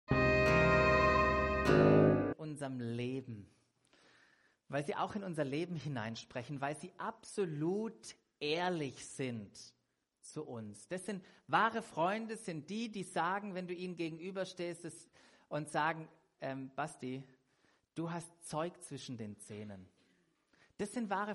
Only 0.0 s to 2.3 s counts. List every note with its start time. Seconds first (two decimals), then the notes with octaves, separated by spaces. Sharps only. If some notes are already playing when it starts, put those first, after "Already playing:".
0.11 F1 C#2 C3 C5 D#5
0.46 E3 A#3
1.65 G#1 C#3 B3 D4